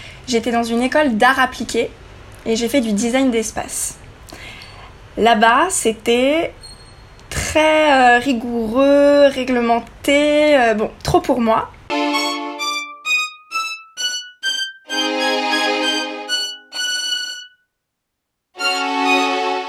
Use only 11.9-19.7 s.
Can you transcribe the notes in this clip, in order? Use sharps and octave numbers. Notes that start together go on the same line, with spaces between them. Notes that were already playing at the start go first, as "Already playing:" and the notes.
Already playing: D4 F4 A4
C#6
D6
D#6
E6
F#6
G6
C4 D#4 G#4 G6
G#6
G#6
G6
F#6
F#6
C#4 F#4 A4 F6
D#6